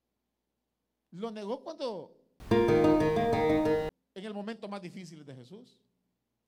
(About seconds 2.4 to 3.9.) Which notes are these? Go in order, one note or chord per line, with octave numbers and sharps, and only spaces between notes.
A#3 F4
D#3
D#4
D#3
A#3
D#3
D#4
D#3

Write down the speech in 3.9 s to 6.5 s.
en el momento más difícil de Jesús.